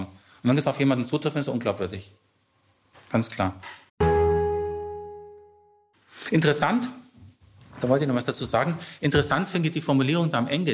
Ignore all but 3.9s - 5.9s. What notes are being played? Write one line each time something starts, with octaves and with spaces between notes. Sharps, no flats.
E2 E3 G#4